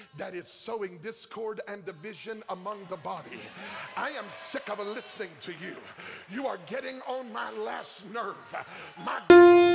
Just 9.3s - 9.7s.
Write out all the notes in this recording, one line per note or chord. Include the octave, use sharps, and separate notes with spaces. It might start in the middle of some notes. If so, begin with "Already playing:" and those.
Already playing: F4